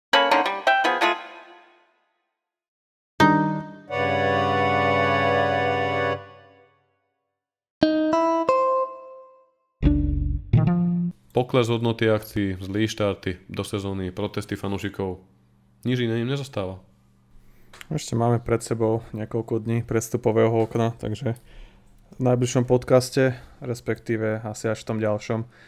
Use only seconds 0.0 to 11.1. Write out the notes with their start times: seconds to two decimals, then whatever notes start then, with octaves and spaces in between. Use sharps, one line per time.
0.13 A#3 C#4 A4 B5
0.31 D3 A#3 C#4 D#4
0.46 G3
0.67 E5 G5
0.84 F3 B3 G#4
1.01 G#3 A3 F4 G#4
3.20 D#3 G3 D4 D#4
3.90 G2 C#3 B4 C#5 D5 F#5
7.83 D#4
8.13 E4
8.49 C5
9.82 F#1 C#2 C3 D4
10.53 A#2 D3 D#3
10.67 F3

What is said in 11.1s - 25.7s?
pokles hodnoty akcií, zlý štarty do sezóny, protesty fanúšikov, nič iné im nezostáva. Ešte máme pred sebou niekoľko dní prestupového okna, takže v najbližšom podcaste, respektíve asi až v tom ďalšom,